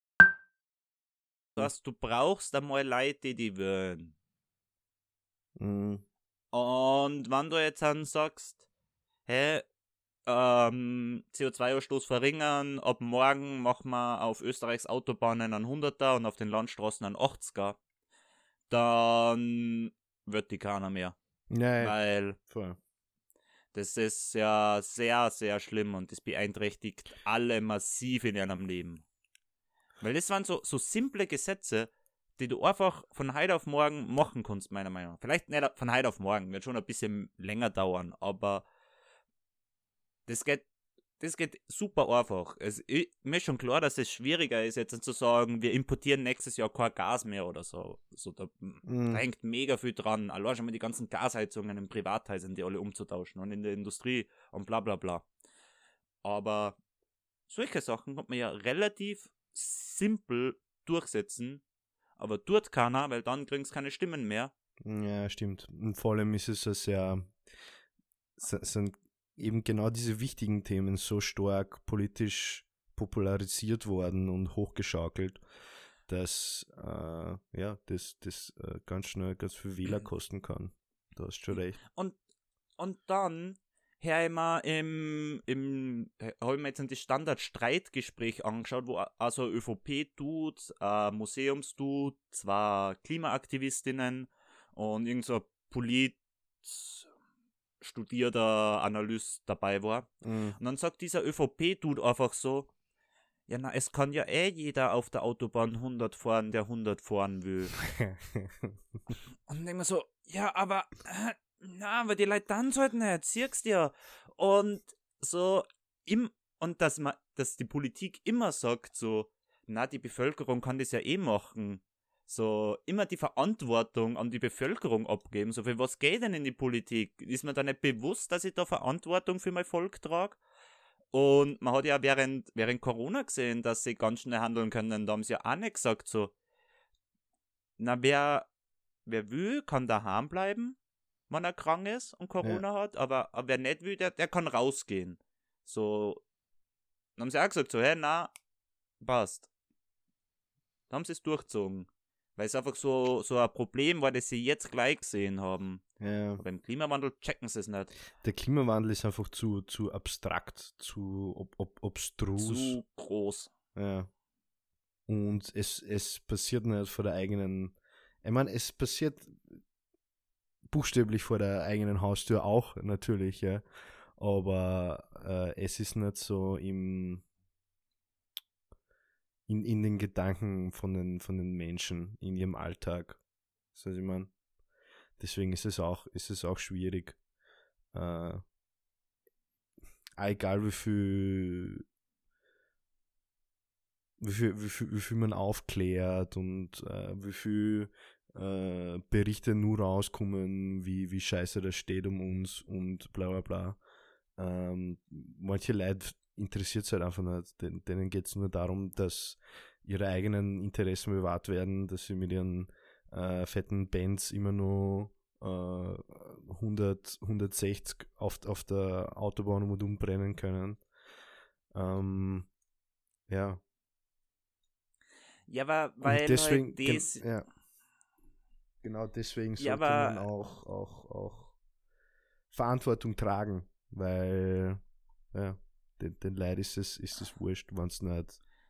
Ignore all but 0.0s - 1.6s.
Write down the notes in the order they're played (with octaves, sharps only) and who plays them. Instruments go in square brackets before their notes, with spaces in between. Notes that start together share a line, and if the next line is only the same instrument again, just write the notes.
[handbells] G6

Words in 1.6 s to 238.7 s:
heißt, du brauchst einmal Leute, die die wollen. Mhm. Und wenn du jetzt dann sagst, hey, ähm, CO2-Ausstoß verringern, ab morgen machen wir auf Österreichs Autobahnen einen 100er und auf den Landstraßen einen 80er, dann wird die keiner mehr. Nee, Weil voll. Das ist ja sehr, sehr schlimm und das beeinträchtigt alle massiv in ihrem Leben. Weil das waren so, so simple Gesetze, die du einfach von heute auf morgen machen kannst, meiner Meinung nach. Vielleicht nicht von heute auf morgen, wird schon ein bisschen länger dauern, aber das geht, das geht super einfach. Es, ich, mir ist schon klar, dass es schwieriger ist, jetzt zu sagen, wir importieren nächstes Jahr kein Gas mehr oder so. so da, da hängt mega viel dran. Allein schon mal die ganzen Gasheizungen in Privathäusern, die alle umzutauschen und in der Industrie und bla bla bla. Aber solche Sachen kommt man ja relativ simpel durchsetzen, aber tut keiner, weil dann kriegen sie keine Stimmen mehr. Ja, stimmt. Und vor allem ist es ja sehr, sind eben genau diese wichtigen Themen so stark politisch popularisiert worden und hochgeschaukelt, dass äh, ja, das, das äh, ganz schnell ganz viel Wähler kosten kann. Du hast schon recht. Und und dann her immer im, im, habe ich mir jetzt ein Standard-Streitgespräch angeschaut, wo also ÖVP tut, äh, Museums tut, zwei Klimaaktivistinnen und irgend so Polit studierter Analyst dabei war. Mhm. Und dann sagt dieser ÖVP tut einfach so, ja, na, es kann ja eh jeder auf der Autobahn 100 fahren, der 100 fahren will. Und dann denkt man so, ja, aber, äh, na, aber die Leute dann sollten nicht, siehst dir. Und so, im, und dass man, dass die Politik immer sagt, so, na, die Bevölkerung kann das ja eh machen. So, immer die Verantwortung an die Bevölkerung abgeben. So, für was geht denn in die Politik? Ist mir da nicht bewusst, dass ich da Verantwortung für mein Volk trage? Und man hat ja während, während Corona gesehen, dass sie ganz schnell handeln können. Da haben sie ja auch nicht gesagt, so, na, wer, wer will, kann daheim bleiben, wenn er krank ist und Corona hat, aber, aber wer nicht will, der, der kann rausgehen. So, dann haben sie auch gesagt, so, hey, na, passt. Da haben sie es durchgezogen. Weil es einfach so, so ein Problem war, das sie jetzt gleich gesehen haben. ja. Aber im Klimawandel checken sie es nicht. Der Klimawandel ist einfach zu, zu abstrakt, zu ob, ob, obstrus. Zu groß. Ja. Und es, es passiert nicht vor der eigenen. Ich meine, es passiert buchstäblich vor der eigenen Haustür auch, natürlich, ja. Aber äh, es ist nicht so im in, in den Gedanken von den, von den Menschen, in ihrem Alltag. Das heißt, ich meine, deswegen ist es auch, ist es auch schwierig. Äh, egal wie viel wie viel, wie viel, wie viel man aufklärt und äh, wie viel äh, Berichte nur rauskommen, wie, wie scheiße das steht um uns und bla bla bla. Ähm, manche Leute interessiert es halt einfach nicht. Den, denen geht es nur darum, dass ihre eigenen Interessen bewahrt werden, dass sie mit ihren äh, fetten Bands immer nur äh, 100, 160 auf, auf der Autobahn um und um brennen können. Ähm, ja, Ja, aber weil und deswegen, halt das, gen- ja. Genau deswegen sollte Ja, aber- man auch, auch, auch Verantwortung tragen, weil ja, den, den Leid ist es, ist es wurscht, wenn sie nicht,